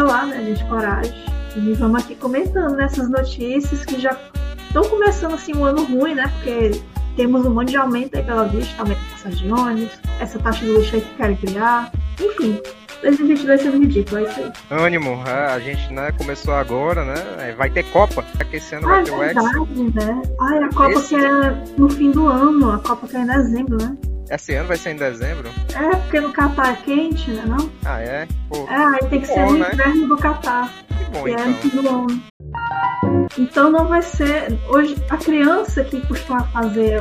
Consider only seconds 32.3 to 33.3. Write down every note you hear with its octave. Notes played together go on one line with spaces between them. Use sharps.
D2
A#5 F6
G5 A#5 F6
B5
G2 C#4 F4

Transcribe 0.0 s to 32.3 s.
lá, né, gente? Coragem. E vamos aqui comentando nessas notícias que já estão começando assim um ano ruim, né? Porque temos um monte de aumento aí pela vista, aumento de taxa de ônibus, essa taxa de lixo aí que querem criar. Enfim, 2022 sendo ridículo, é isso aí. Ânimo, é, a gente né, começou agora, né? É, vai ter Copa, que esse ano vai ter o X. né? Ai, a Copa esse... que é no fim do ano, a Copa que é em dezembro, né? Esse ano vai ser em dezembro? É, porque no Catar é quente, né não? Ah, é? Pô, é, aí tem que bom, ser no né? inverno do Catar. Bom, que então. É ano.